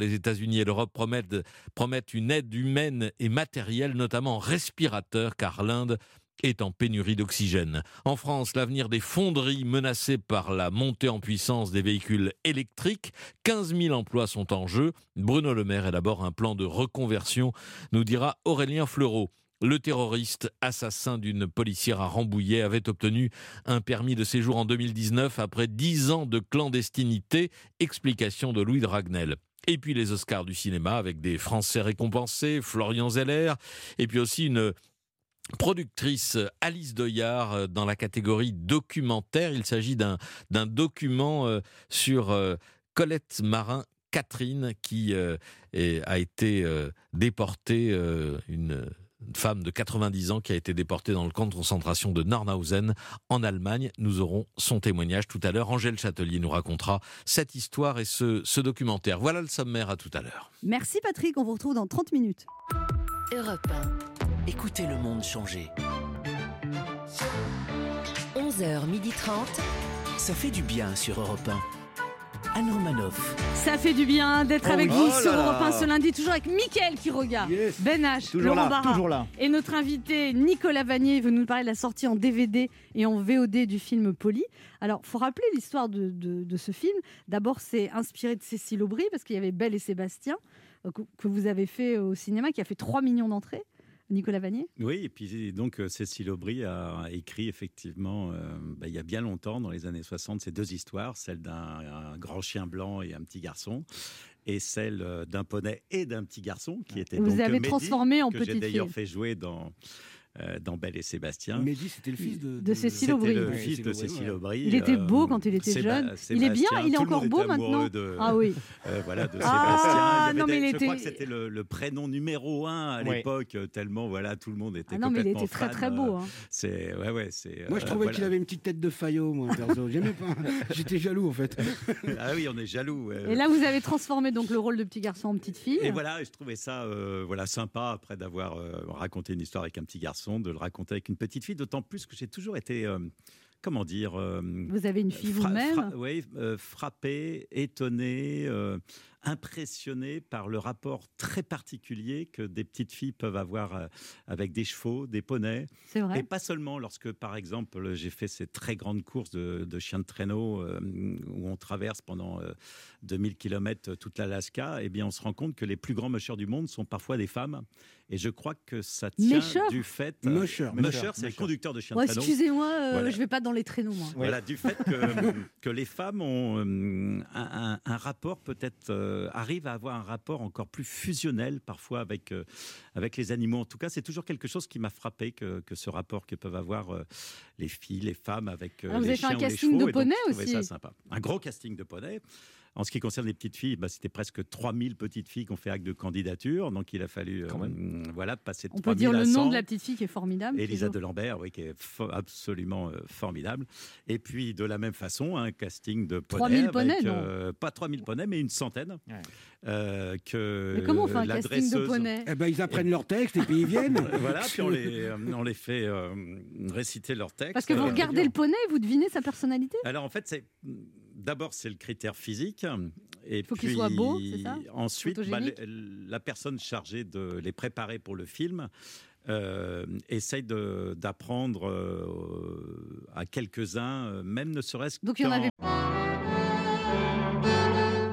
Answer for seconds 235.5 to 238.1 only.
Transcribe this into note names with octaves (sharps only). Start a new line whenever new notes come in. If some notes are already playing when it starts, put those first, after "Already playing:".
E2 C#3 E3 F#3 F#4
G3 G4
F#2 E3 G3 A3 A4
D2 D3 G3
G2 F#3 A3 A4
A3 A4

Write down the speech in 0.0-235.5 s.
Les États-Unis et l'Europe promettent, une aide humaine et matérielle, notamment en respirateurs, car l'Inde est en pénurie d'oxygène. En France, l'avenir des fonderies menacées par la montée en puissance des véhicules électriques. 15 000 emplois sont en jeu. Bruno Le Maire d'abord un plan de reconversion, nous dira Aurélien Fleureau. Le terroriste assassin d'une policière à Rambouillet avait obtenu un permis de séjour en 2019 après 10 ans de clandestinité. Explication de Louis Dragnel. Et puis les Oscars du cinéma avec des Français récompensés, Florian Zeller, et puis aussi une productrice Alice Doyard euh, dans la catégorie documentaire. Il s'agit d'un document euh, sur euh, Colette Marin. Catherine qui a été déportée, une une femme de 90 ans qui a été déportée dans le camp de concentration de Narnhausen en Allemagne. Nous aurons son témoignage tout à l'heure. Angèle Châtelier nous racontera cette histoire et ce, ce documentaire. Voilà le sommaire à tout à l'heure. Merci Patrick, on vous retrouve dans 30 minutes. Europe 1. Écoutez le monde changer. 11h30. Ça fait du bien sur Europe 1. Anne Romanoff. Ça fait du bien d'être Oh avec oui. vous Oh sur Europe 1 là. ce lundi, toujours avec Mickaël qui regarde, Ben H, Toujours Laurent là, Barra, toujours là. et notre invité Nicolas Vanier veut nous parler de la sortie en DVD et en VOD du film Polly. Alors, faut rappeler l'histoire de, de- de ce film. D'abord, c'est inspiré de Cécile Aubry parce qu'il y avait Belle et Sébastien euh, que, que vous avez fait au cinéma, qui a fait 3 millions d'entrées. Nicolas Vanier? Oui, et puis donc euh, Cécile Aubry a écrit effectivement, euh, bah, il y a bien longtemps, dans les années 60, ces deux histoires, celle d'un un grand chien blanc et un petit garçon, et celle euh, d'un poney et d'un petit garçon qui était Vous donc avez Mehdi, transformé en que j'ai d'ailleurs fait jouer dans euh, dans Belle et Sébastien. Mehdi, c'était le fils de, De Cécile C'était Aubry. le Ouais, fils de Cécile Cécile Aubry. Il était euh, beau quand il était Séba- jeune. Il est bien, il est tout encore beau maintenant. de- Ah oui. euh, voilà, de Ah, Sébastien. Il y non, mais des- il Je crois que c'était le, le prénom numéro un à Ouais. l'époque, tellement voilà, tout le monde était Ah non, mais il était très fan, très beau. hein. C'est ouais, ouais, c'est. Moi, je euh, trouvais voilà. qu'il avait une petite tête de Fayot, moi, perso. J'aimais pas. J'étais jaloux, en fait. ah oui, on est jaloux. Et là, vous avez transformé donc le rôle de petit garçon en petite fille. Et voilà, je trouvais ça voilà sympa après d'avoir raconté une histoire avec un petit garçon, de le raconter avec une petite fille. D'autant plus que j'ai toujours été, euh, comment dire, euh, Vous avez une fille fra- vous-même. fra- oui, euh, frappé, étonné, euh, impressionné par le rapport très particulier que des petites filles peuvent avoir euh, avec des chevaux, des poneys. C'est vrai. Et pas seulement lorsque, par exemple, j'ai fait ces très grandes courses de, de chiens de traîneau euh, où on traverse pendant euh, 2000 km toute l'Alaska, eh bien, on se rend compte que les plus grands mushers du monde sont parfois des femmes. Et je crois que ça tient du fait. Musher. Musher, c'est le conducteur de chiens Ouais, de traîneau. excusez-moi, euh, Voilà. je vais pas dans les traîneaux, moi. Voilà, du fait que, que les femmes ont euh, un, un- un rapport peut-être euh, arrivent à avoir un rapport encore plus fusionnel parfois avec euh, avec les animaux. En tout cas, c'est toujours quelque chose qui m'a frappé que, que ce rapport que peuvent avoir euh, les filles, les femmes avec euh, Ah, vous les avez fait un chiens casting chevaux. de donc, trouvais aussi. ça sympa. Un gros casting de poneys. En ce qui concerne les petites filles, bah, c'était presque 3000 petites filles qui ont fait acte de candidature. Donc il a fallu euh, voilà, passer de On peut 3000 dire le nom 100. de la petite fille qui est formidable. Elisa de Lambert, oui, qui est fo- absolument euh, formidable. Et puis, de la même façon, un casting de poneys. 3000 avec, poneys, euh, Pas 3000 poneys, mais une centaine. Euh, que Mais comment on fait un casting de poneys Eh ben, ils apprennent leur texte et puis ils viennent. Voilà, puis on les, euh, on les fait euh, réciter leur texte. Parce que vous Euh, regardez le poney et vous devinez sa personnalité? Alors en fait, c'est d'abord c'est le critère physique et Faut qu'il puis soit beau, c'est ça? ensuite bah, la personne chargée de les préparer pour le film euh, essaye d'apprendre euh, à quelques-uns, euh, même ne serait-ce Donc, il y en avait